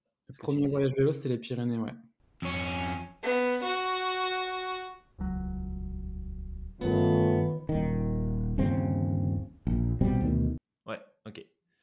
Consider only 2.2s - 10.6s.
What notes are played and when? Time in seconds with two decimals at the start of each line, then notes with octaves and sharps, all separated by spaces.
2.42 F2 C#4
3.23 B3
3.63 F#4
5.19 D#1 C#2 F#3
6.81 F#1 G2 D#3 A3 B3 C#4 F4
7.69 D#1 D#3
8.58 G1 D#2 C#3 C4
9.67 A#1
10.01 A#1 B2 G3 C4
10.21 D2 B2 D#3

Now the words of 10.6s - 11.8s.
Ouais, ok.